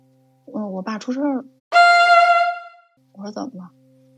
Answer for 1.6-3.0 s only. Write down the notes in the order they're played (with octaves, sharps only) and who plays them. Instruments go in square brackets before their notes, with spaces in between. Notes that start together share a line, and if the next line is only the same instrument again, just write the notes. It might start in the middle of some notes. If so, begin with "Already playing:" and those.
[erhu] F5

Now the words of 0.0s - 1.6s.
嗯，我爸出事儿了。